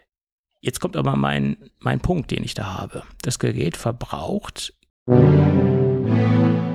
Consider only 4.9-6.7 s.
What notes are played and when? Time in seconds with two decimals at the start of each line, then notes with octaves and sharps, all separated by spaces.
5.08 F#2 B2 D3 G3
5.55 C3
6.01 A2 E3 B3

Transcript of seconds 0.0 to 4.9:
Jetzt kommt aber mein, mein Punkt, den ich da habe. Das Gerät verbraucht